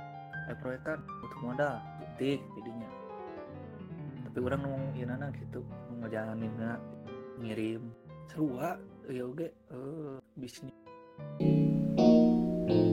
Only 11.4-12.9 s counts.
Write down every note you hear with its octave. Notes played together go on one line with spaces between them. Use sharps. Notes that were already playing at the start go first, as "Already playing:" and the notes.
Already playing: D#3 F#3 A3 C#4
F3 A#3 D#4 F#4
A2 F3 A3 C4 D#4